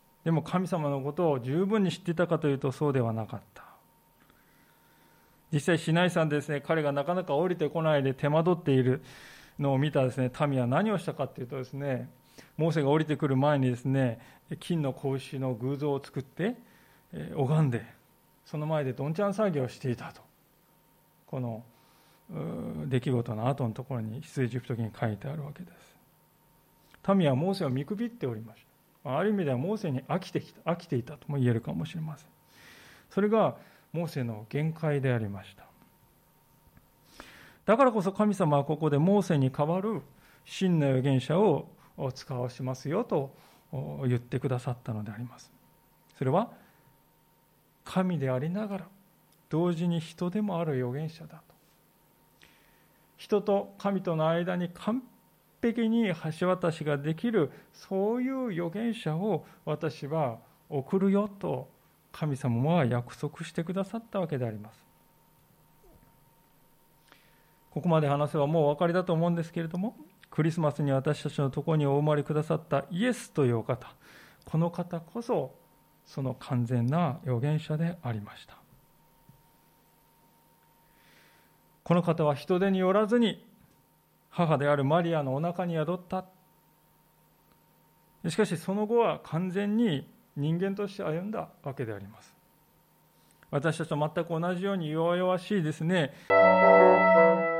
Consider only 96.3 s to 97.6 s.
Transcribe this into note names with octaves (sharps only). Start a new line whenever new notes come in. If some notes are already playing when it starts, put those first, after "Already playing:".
Already playing: G2 E5
F#3
G2
F#3
F#3
E3
E3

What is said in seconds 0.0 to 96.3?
でも神様のことを十分に知っていたかというとそうではなかった。実際、市内山でですね、彼がなかなか降りてこないで手間取っているのを見たですね、民は何をしたかというとですね、モーセが降りてくる前にですね、金の格子の偶像を作って、拝んで、その前でどんちゃん作業をしていたと。この出来事の後のところに出エジプト記に書いてあるわけです。民はモーセを見くびっておりました。ある意味ではモーセに飽きてきた、飽きていたとも言えるかもしれません。それがモーセの限界でありました。だからこそ神様はここでモーセに代わる真の預言者を使わしますよと言ってくださったのであります。それは神でありながら同時に人でもある預言者だと。人と神との間に完璧に橋渡しができるそういう預言者を私は送るよと神様は約束してくださったわけであります。ここまで話せばもうお分かりだと思うんですけれども、クリスマスに私たちのところにお生まれくださったイエスというお方、この方こそその完全な預言者でありました。この方は人手によらずに母であるマリアのお腹に宿った。しかしその後は完全に人間として歩んだわけであります。私たちと全く同じように弱々しいですね、